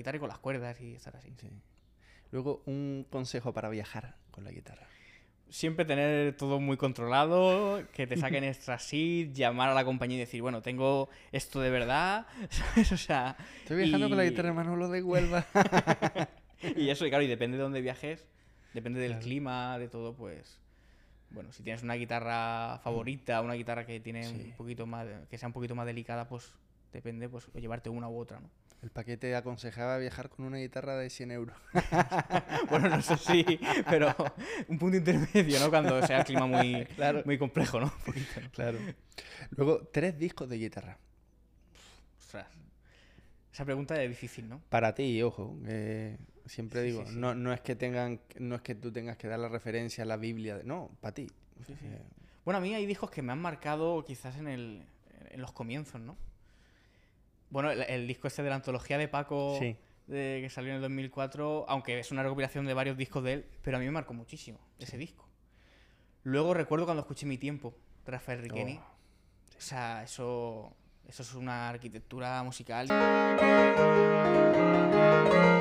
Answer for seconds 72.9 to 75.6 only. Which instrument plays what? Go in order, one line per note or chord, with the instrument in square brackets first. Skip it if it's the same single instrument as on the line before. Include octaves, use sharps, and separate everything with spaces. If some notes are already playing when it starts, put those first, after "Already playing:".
Already playing: [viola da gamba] G#3 C#4
[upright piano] A#4
[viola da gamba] G#3 C#4 [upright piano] D#5
[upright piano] A#4
[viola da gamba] D#3 G#3 [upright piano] A#4
[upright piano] G#4
F4
D#4
[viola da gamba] C#3 F3 [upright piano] D#4
[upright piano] F4
[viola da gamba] D#3 G#3 [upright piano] G#4
[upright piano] A#4
D#5
[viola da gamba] F3 [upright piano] C#5
[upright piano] A#4